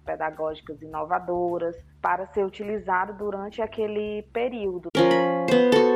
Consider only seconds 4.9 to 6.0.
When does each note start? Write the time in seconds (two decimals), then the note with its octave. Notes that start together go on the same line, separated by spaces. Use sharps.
4.95 F3 C#4 A#4
5.11 B5
5.48 B3 C5
5.72 F#4 A4